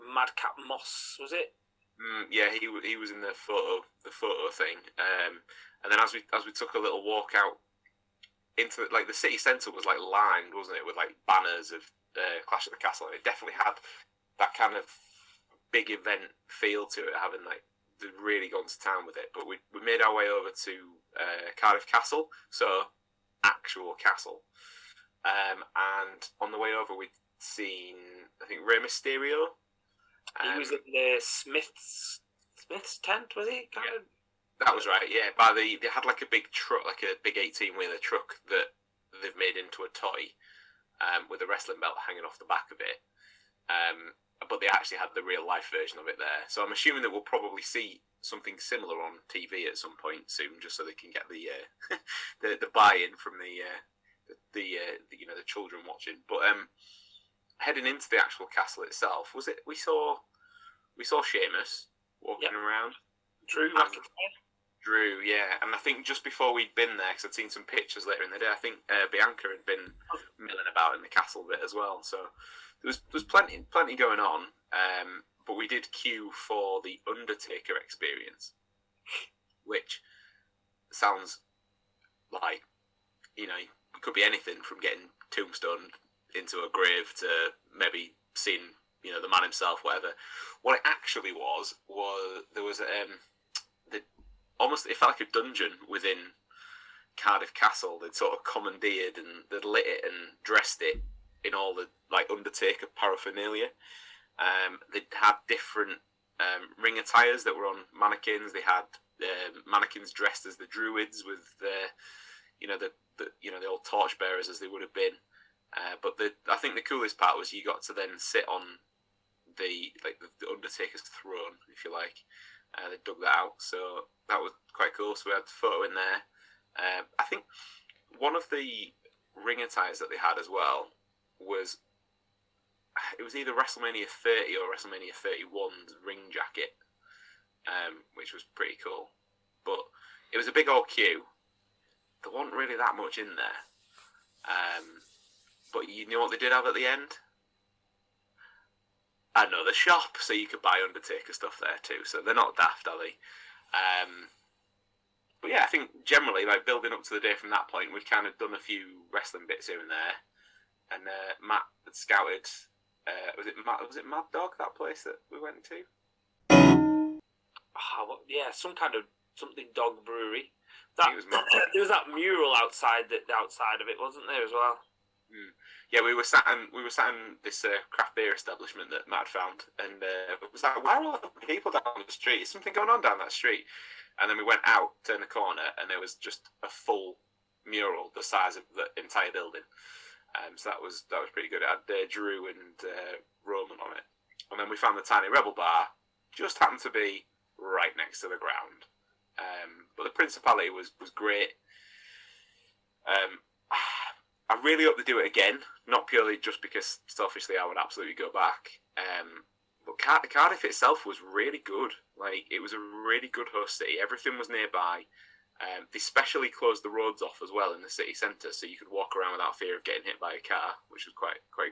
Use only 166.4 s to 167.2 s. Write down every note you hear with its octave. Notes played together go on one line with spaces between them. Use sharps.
E2 C#3 F#3 B3 D#4